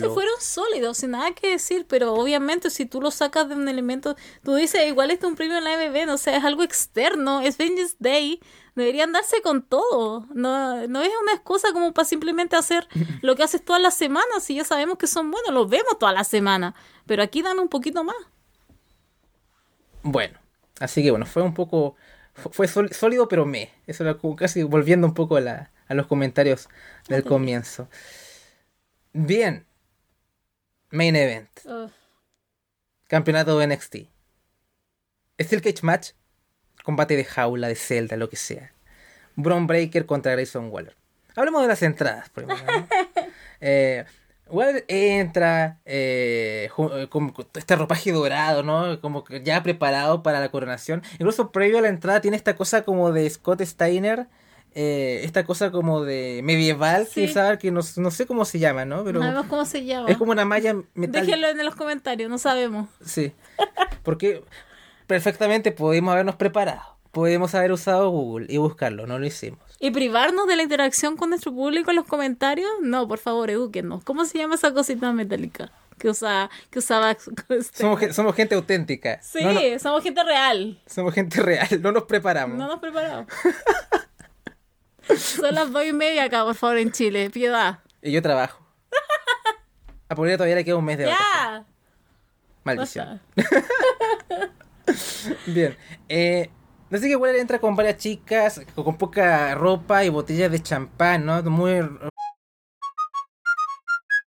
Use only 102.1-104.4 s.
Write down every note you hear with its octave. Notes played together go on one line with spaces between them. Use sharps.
G#5
C#6
D#6
C#6
F6
D#6
C#6
F6
G#6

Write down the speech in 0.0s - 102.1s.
no, se fueron sólidos sin nada que decir pero obviamente si tú lo sacas de un elemento tú dices igual este es un premio en la MB no sé es algo externo es Vengeance Day deberían darse con todo. No, no es una excusa como para simplemente hacer lo que haces todas las semanas si ya sabemos que son buenos los vemos todas las semanas pero aquí dan un poquito más. Bueno así que bueno fue un poco fue sólido pero me. Eso era casi volviendo un poco a, los comentarios del comienzo. Bien. Main event. Campeonato de NXT. Steel Cage Match. Combate de jaula, de celda, lo que sea. Braun Breaker contra Grayson Waller. Hablemos de las entradas primero. eh, Igual entra eh, eh, con este ropaje dorado, ¿no? Como que ya preparado para la coronación. Incluso previo a la entrada tiene esta cosa como de Scott Steiner eh, esta cosa como de medieval Sí. que usaba, que no, no sé cómo se llama, ¿no? Pero No sabemos cómo se llama. es como una malla metálica. Déjenlo en los comentarios, no sabemos. Sí. Porque perfectamente podemos habernos preparado. Podemos haber usado Google y buscarlo, no lo hicimos. ¿Y privarnos de la interacción con nuestro público en los comentarios? No, por favor, edúquenos. ¿Cómo se llama esa cosita metálica que, usa, que usaba? este- Somos, somos gente auténtica. Sí, No, no, somos gente real. somos gente real, no nos preparamos. No nos preparamos. Son las dos y media acá, por favor, en Chile. Piedad. Y yo trabajo. A Paulina todavía le queda un mes de. ¡Ya! Maldición. Bien. Eh, así que Waller entra con varias chicas, con, poca ropa y botellas de champán, ¿no? Muy,